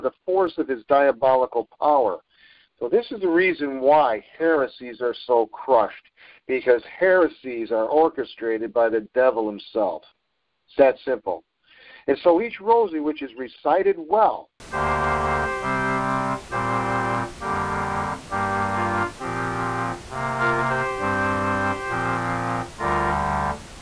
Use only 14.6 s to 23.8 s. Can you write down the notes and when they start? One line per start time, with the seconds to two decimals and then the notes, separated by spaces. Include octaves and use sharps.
14.72 D2 D3 A#3 G4 C5
15.62 C3 G3 C4
16.51 A#2 G3 C4 G4 C5
17.40 F2 D3 G3 A#3 G4
18.30 G2 G3 A#3 G4
18.76 F4
19.20 A#2 F3 C4 G4
20.10 C3 A#3
20.40 F4 A#4
20.69 G4 C5
20.99 G2 G3 C4
21.89 A#2 F3 C4
22.78 D2 D3 G3 F4 A#4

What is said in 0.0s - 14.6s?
the force of his diabolical power. So, this is the reason why heresies are so crushed, because heresies are orchestrated by the devil himself. It's that simple. And so, each rosary which is recited well,